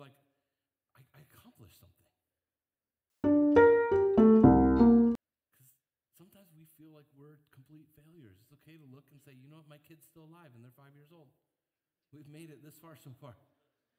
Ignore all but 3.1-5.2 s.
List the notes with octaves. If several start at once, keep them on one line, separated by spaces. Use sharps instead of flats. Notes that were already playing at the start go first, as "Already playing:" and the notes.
D4
A#4
G4
A3
C2
A#3